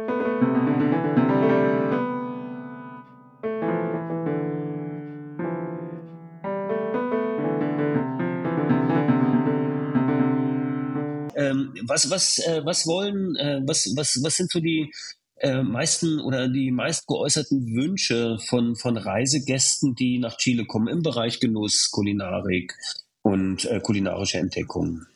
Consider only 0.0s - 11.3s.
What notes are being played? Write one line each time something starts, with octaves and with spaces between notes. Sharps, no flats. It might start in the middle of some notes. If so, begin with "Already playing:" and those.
Already playing: A3
B3
B3
A3
C3
B2
D3
D3
E3
D3
C3
G3
A3
G3
A3
B3
A3
E3
F3
E3
E3
D3
F3
E3
G3
A3
B3
A3
D3
E3
D3
D3
C3
F3
E3
D3
C3
E3
D3
C3
B2
C3
D3
C3
D3
C3
D3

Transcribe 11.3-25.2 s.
Ähm, was, was, äh, was wollen, äh, was, was, was sind so die äh, meisten oder die meist geäußerten Wünsche von, von Reisegästen, die nach Chile kommen im Bereich Genuss, Kulinarik und äh, kulinarische Entdeckungen?